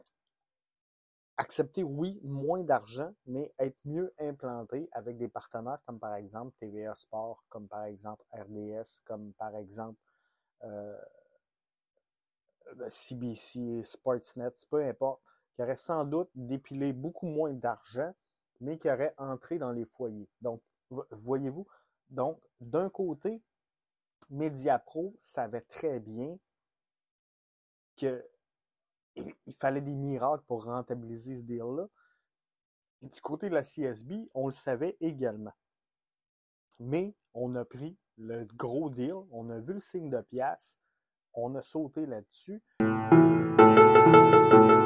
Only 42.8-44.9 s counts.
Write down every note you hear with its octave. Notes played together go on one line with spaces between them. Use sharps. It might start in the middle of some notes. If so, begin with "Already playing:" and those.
Already playing: A2
E3
A2 A4
A4
A4
E3
A4
A4
A2 A4
A4